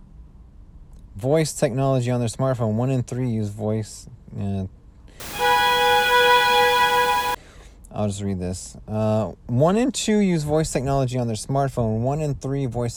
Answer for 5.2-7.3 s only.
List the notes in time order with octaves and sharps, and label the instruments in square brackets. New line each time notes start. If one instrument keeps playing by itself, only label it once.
[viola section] B4 G#5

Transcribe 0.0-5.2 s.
voice technology on their smartphone. One in three use voice. Yeah,